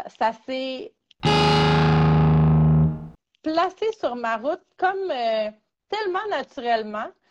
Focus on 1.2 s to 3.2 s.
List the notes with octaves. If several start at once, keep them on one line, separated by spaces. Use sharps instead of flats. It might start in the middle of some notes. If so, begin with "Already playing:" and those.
D#2 G#4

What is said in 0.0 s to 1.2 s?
ça s'est